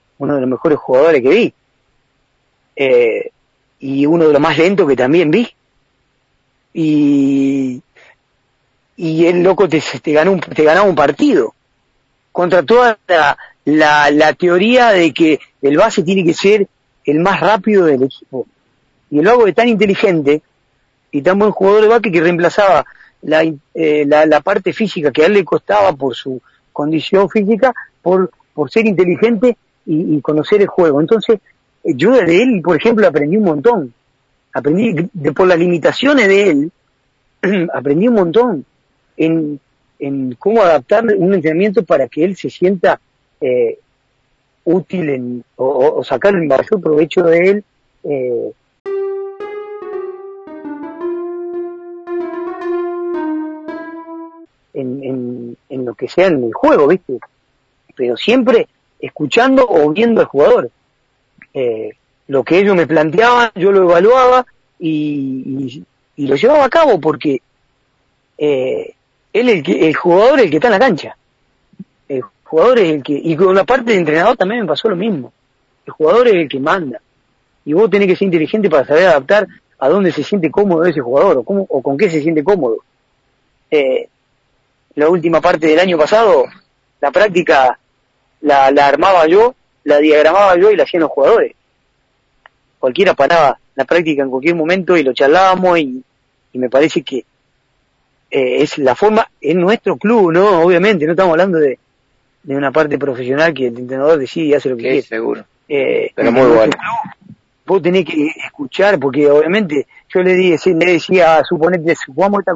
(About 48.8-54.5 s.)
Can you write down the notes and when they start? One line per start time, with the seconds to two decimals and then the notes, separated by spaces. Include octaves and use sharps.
48.86 G4
49.40 G#4
49.82 F#4
49.93 G4
50.47 D#4
50.65 D4
50.83 E4
51.01 F4
51.54 F4
52.07 F4
52.20 E4
52.33 F4
52.47 F#4
52.61 F4
53.14 D#4
53.68 E4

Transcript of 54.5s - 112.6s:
en, en, en, lo que sea en el juego, ¿viste? Pero siempre escuchando o viendo al jugador. Eh, lo que ellos me planteaban, yo lo evaluaba y, lo llevaba a cabo porque eh, él el, el jugador es el que está en la cancha. El jugador es el que, y con la parte de entrenador también me pasó lo mismo. El jugador es el que manda. Y vos tenés que ser inteligente para saber adaptar a dónde se siente cómodo ese jugador o, cómo, o con qué se siente cómodo. Eh, la última parte del año pasado, la práctica la, la armaba yo, la diagramaba yo y la hacían los jugadores. Cualquiera paraba la práctica en cualquier momento y lo charlábamos y, y me parece que eh, es la forma, en nuestro club, ¿no? Obviamente, no estamos hablando de, de una parte profesional que el entrenador decide y hace lo que sí, quiere. seguro. Eh, Pero muy bueno. Club, vos tenés que escuchar, porque obviamente yo le, dije, le decía, suponete, jugamos esta